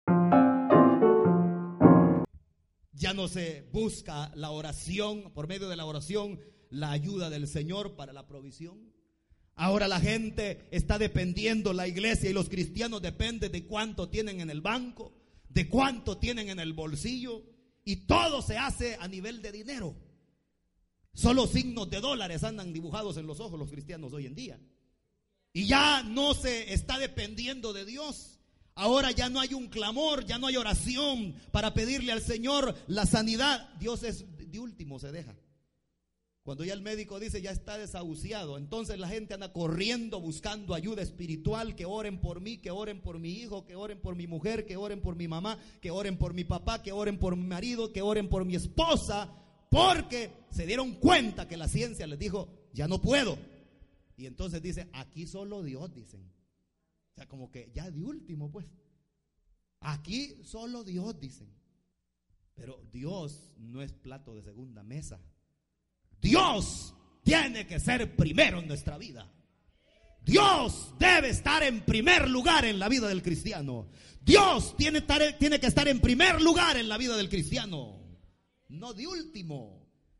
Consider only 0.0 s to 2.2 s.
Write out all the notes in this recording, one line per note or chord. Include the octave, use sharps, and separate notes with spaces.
F3
C4 D5 F5 F#5 G#5 E6
E3 B3 C4 F4 D5 D#5
A3 F#4 A4
F3
F2 B2 D#3 F3 C#4 F4